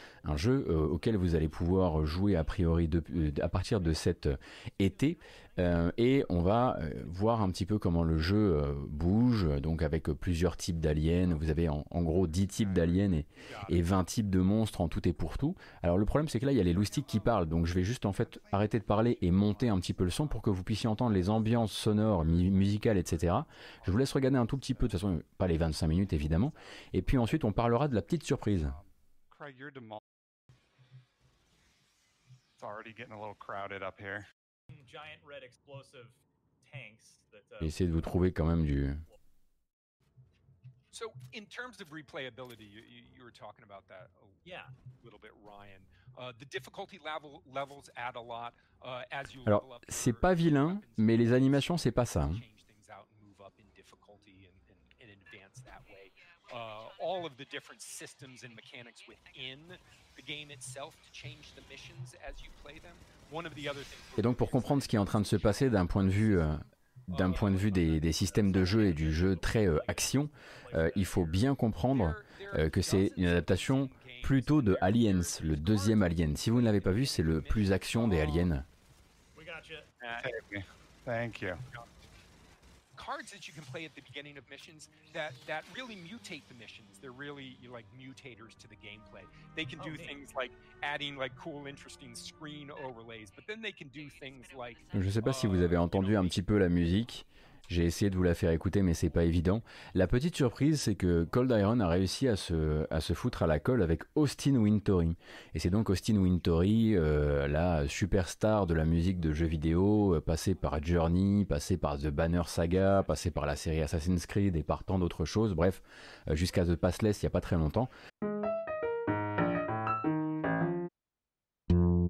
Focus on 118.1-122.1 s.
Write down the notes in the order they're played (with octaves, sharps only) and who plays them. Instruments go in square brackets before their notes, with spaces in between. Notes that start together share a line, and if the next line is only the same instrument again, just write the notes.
[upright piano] G#3
E5
D#5
A#4
G#2
A#1
D#5
A2
E6
D#3
A1
F3
[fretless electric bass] F2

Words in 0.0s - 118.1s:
un jeu euh, auquel vous allez pouvoir jouer a priori euh, à partir de cet été, et on va voir un petit peu comment le jeu bouge, donc avec plusieurs types d'aliens, vous avez en, gros 10 types d'aliens et, et, 20 types de monstres en tout et pour tout. Alors le problème c'est que là il y a les loustiques qui parlent, donc je vais juste en fait arrêter de parler et monter un petit peu le son pour que vous puissiez entendre les ambiances sonores, musicales, etc je vous laisse regarder un tout petit peu, de toute façon, pas les 25 minutes évidemment. Et puis ensuite, on parlera de la petite surprise. Essayez de vous trouver quand même du, So, in terms of replayability, you, you, were talking about that a yeah. little bit, Ryan. Uh, the difficulty level, levels add a lot uh, as you Alors, c'est pas vilain, mais les animations, c'est pas ça. Hein. Uh, all of the different systems and mechanics within the game itself to change the missions as you play them. One of the other things. Et donc pour comprendre ce qui est en train de se passer d'un point de vue euh, d'un point de vue des, des, systèmes de jeu et du jeu très euh, action, euh, il faut bien comprendre euh, que c'est une adaptation plutôt de Aliens, le deuxième Alien. Si vous ne l'avez pas vu, c'est le plus action des Aliens. Thank you. Cards that you can play at the beginning of missions that that really mutate the missions. They're really like mutators to the gameplay. They can Oh, do neat. things like adding like cool, interesting screen overlays, but then they can do things like Je sais pas si vous avez oh, entendu un petit peu la musique. J'ai essayé de vous la faire écouter, mais c'est pas évident. La petite surprise, c'est que Cold Iron a réussi à se, à se foutre à la colle avec Austin Wintory. Et c'est donc Austin Wintory, euh, la superstar de la musique de jeux vidéo, euh, passé par Journey, passé par The Banner Saga, passé par la série Assassin's Creed et par tant d'autres choses. Bref, euh, jusqu'à The Passless il y a pas très longtemps,